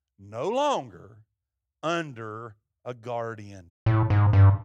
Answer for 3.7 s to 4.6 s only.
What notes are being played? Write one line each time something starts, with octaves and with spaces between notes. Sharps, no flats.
A2
G#2
G2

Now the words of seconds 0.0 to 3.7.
no longer under a guardian.